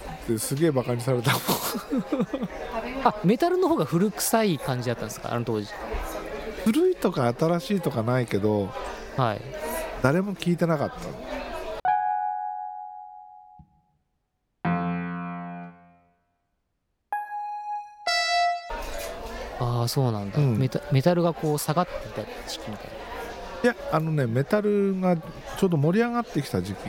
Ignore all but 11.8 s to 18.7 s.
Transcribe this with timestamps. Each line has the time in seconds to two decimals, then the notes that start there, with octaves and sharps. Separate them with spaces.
11.85 F#5 G#5
14.65 F2
17.12 G#5
18.07 E5 F5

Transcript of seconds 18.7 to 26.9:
たああそうなんだ、うん。メタメタルがこう下がってた時期みたいいやあのねメタルがちょうど盛り上がってきた時期。